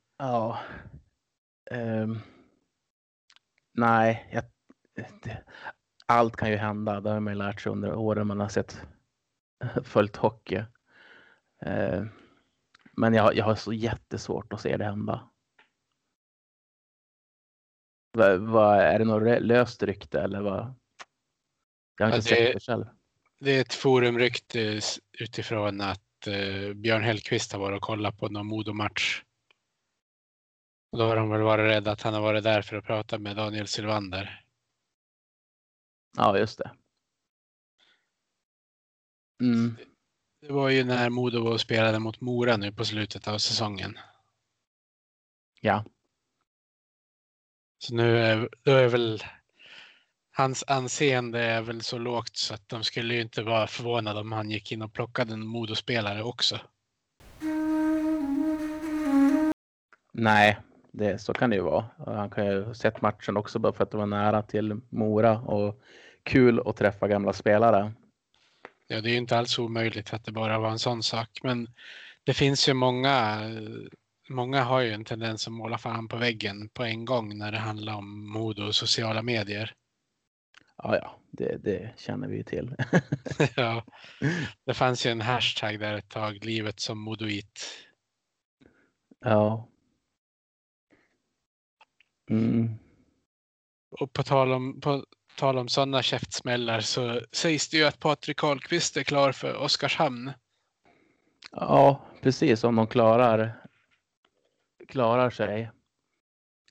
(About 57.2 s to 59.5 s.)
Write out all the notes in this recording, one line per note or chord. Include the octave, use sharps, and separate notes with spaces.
D#4
C#4
D#4
D#4
E4
D#4
C#4
D#4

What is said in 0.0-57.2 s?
Ja. Ehm, nej, jag, det, allt kan ju hända. Det har man ju lärt sig under åren man har sett följt hockey. Ehm, men jag, jag har så jättesvårt att se det hända. Va, va, är det något löst rykte eller vad? Jag har Ja, inte det- sett det själv. Det är ett forumrykte utifrån att eh, Björn Hellkvist har varit och kollat på någon Modo-match. Då har de väl varit rädda att han har varit där för att prata med Daniel Sylvander. Ja, just det. Mm. Det var ju när Modo spelade mot Mora nu på slutet av säsongen. Ja. Så nu är, då är väl hans anseende är väl så lågt så att de skulle ju inte vara förvånade om han gick in och plockade en Modo-spelare också.